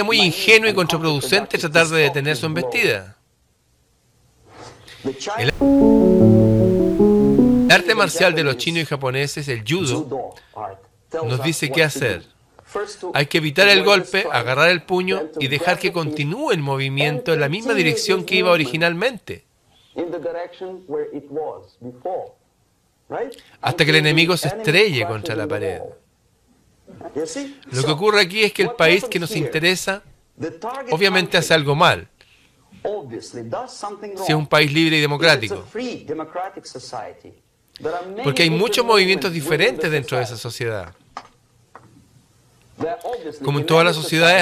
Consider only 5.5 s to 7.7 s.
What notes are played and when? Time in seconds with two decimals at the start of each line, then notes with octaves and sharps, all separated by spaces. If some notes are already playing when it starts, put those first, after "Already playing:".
5.61 C#4
5.81 A3
6.00 F#3
6.20 A2
6.40 A3
6.59 F#3
6.79 E4
6.99 G#3
7.19 C#3
7.38 B3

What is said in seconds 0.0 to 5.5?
muy ingenuo y contraproducente tratar de detener su embestida. El